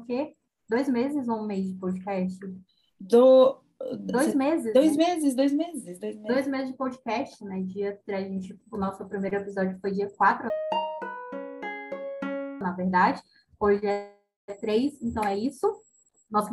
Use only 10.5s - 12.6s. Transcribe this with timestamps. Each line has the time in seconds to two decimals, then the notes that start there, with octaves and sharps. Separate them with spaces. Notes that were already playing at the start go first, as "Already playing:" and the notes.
Already playing: D#5
10.72 A#5
11.02 B4
11.32 C#4
11.62 G#4
11.92 C#5
12.22 C#4